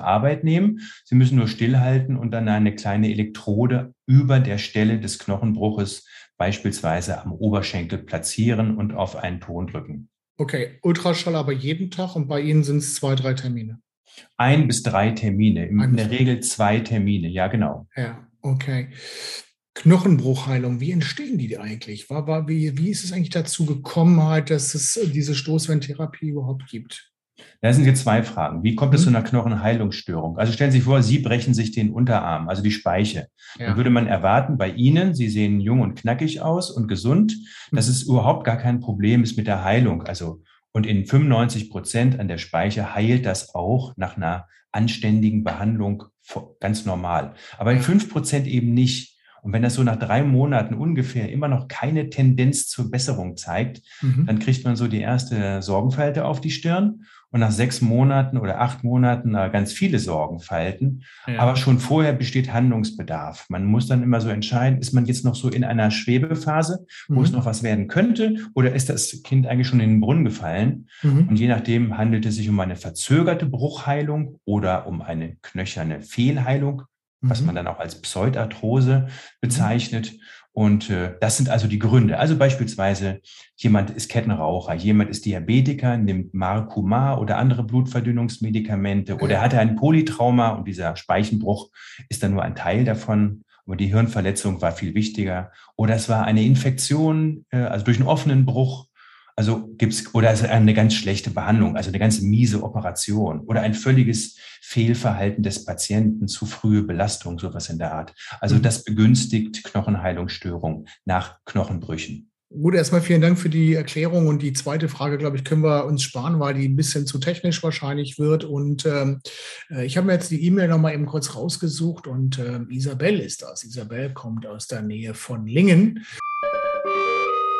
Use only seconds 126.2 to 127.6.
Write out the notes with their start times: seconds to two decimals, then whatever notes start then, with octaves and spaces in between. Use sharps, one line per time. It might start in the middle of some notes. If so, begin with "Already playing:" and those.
Already playing: D6
126.43 D5
126.53 C#5
126.64 D5
126.74 C#5
126.85 G4 D6
126.95 G4
127.05 A#4
127.17 B4
127.27 D#6